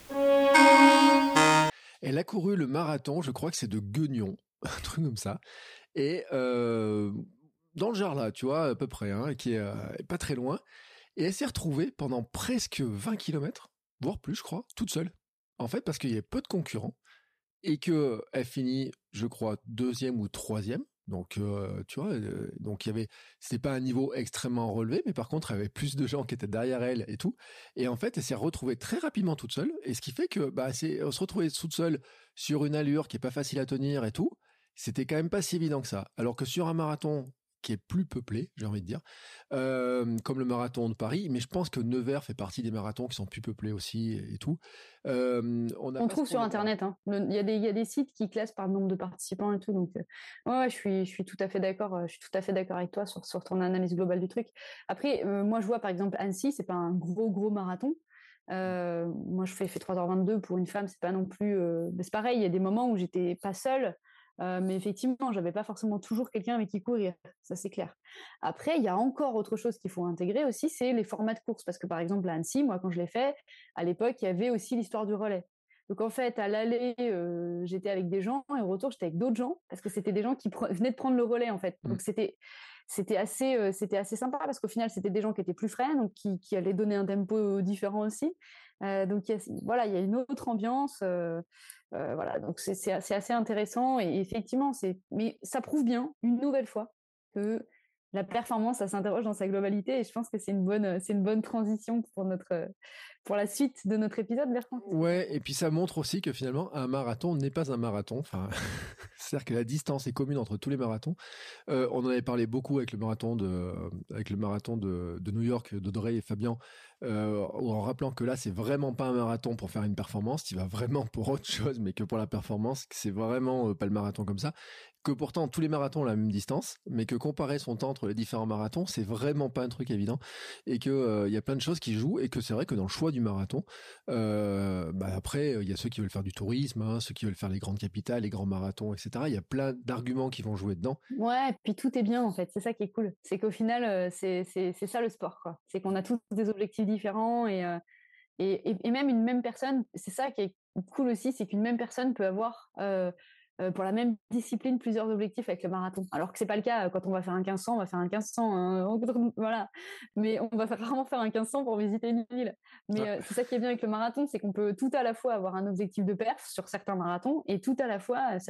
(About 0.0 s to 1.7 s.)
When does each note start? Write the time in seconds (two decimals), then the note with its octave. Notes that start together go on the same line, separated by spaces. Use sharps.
0.14 C#4
0.55 D#4
1.36 D#3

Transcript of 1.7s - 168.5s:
Elle a couru le marathon, je crois que c'est de Guignon, un truc comme ça. Et euh, dans le genre là, tu vois, à peu près, hein, qui est euh, pas très loin. Et elle s'est retrouvée pendant presque 20 km, voire plus, je crois, toute seule. En fait, parce qu'il y a peu de concurrents et que elle finit, je crois, deuxième ou troisième. Donc, euh, tu vois, euh, donc il y avait, c'était pas un niveau extrêmement relevé, mais par contre, il y avait plus de gens qui étaient derrière elle et tout. Et en fait, elle s'est retrouvée très rapidement toute seule. Et ce qui fait que, bah, c'est, se retrouvait toute seule sur une allure qui est pas facile à tenir et tout. C'était quand même pas si évident que ça. Alors que sur un marathon qui est plus peuplé, j'ai envie de dire, euh, comme le marathon de Paris. Mais je pense que Nevers fait partie des marathons qui sont plus peuplés aussi et, tout. Euh, on, trouve sur Internet. Hein. Il, y a des, il y a des sites qui classent par nombre de participants et tout. Donc, euh, ouais, je suis, je suis tout à fait d'accord. Je suis tout à fait d'accord avec toi sur, sur ton analyse globale du truc. Après, moi, je vois par exemple Annecy, c'est pas un gros gros marathon. moi, je fais, fais 3h22 pour une femme, c'est pas non plus. c'est pareil, il y a des moments où j'étais pas seule. Euh, mais effectivement, j'avais pas forcément toujours quelqu'un avec qui courir, ça c'est clair. Après, il y a encore autre chose qu'il faut intégrer aussi, c'est les formats de course. Parce que par exemple, à Annecy, moi quand je l'ai fait, à l'époque, il y avait aussi l'histoire du relais. Donc en fait, à l'aller, euh, j'étais avec des gens et au retour, j'étais avec d'autres gens parce que c'était des gens qui venaient de prendre le relais en fait. Donc mmh. c'était c'était assez euh, c'était assez sympa parce qu'au final, c'était des gens qui étaient plus frais, donc qui, qui allaient donner un tempo différent aussi. Euh, donc voilà, il y a une autre ambiance. Euh, euh, voilà, donc c'est assez, intéressant et effectivement, c'est mais ça prouve bien une nouvelle fois que la performance, ça s'interroge dans sa globalité et je pense que c'est une bonne, c'est une bonne transition pour notre, pour la suite de notre épisode, Bertrand. Ouais, et puis ça montre aussi que finalement, un marathon n'est pas un marathon. C'est-à-dire que la distance est commune entre tous les marathons. On en avait parlé beaucoup avec le marathon de, avec le marathon de, de New York d'Audrey et Fabien, euh, en rappelant que là, c'est vraiment pas un marathon pour faire une performance. Tu vas vraiment pour autre chose, mais que pour la performance, c'est vraiment euh, pas le marathon comme ça que pourtant tous les marathons ont la même distance, mais que comparer son temps entre les différents marathons, c'est vraiment pas un truc évident, et que euh, il y a plein de choses qui jouent, et que c'est vrai que dans le choix du marathon, euh, bah après il y a ceux qui veulent faire du tourisme, hein, ceux qui veulent faire les grandes capitales, les grands marathons, etc. Il y a plein d'arguments qui vont jouer dedans. Ouais, puis tout est bien en fait, c'est ça qui est cool, c'est qu'au final euh, c'est ça le sport quoi, c'est qu'on a tous des objectifs différents et euh, et, et, même une même personne, c'est ça qui est cool aussi, c'est qu'une même personne peut avoir euh, euh, pour la même discipline plusieurs objectifs avec le marathon. Alors que c'est pas le cas quand on va faire un 1500, on va faire un 1500, hein. voilà. Mais on va rarement faire un 1500 pour visiter une ville. Mais euh, c'est ça qui est bien avec le marathon, c'est qu'on peut tout à la fois avoir un objectif de perf sur certains marathons et tout à la fois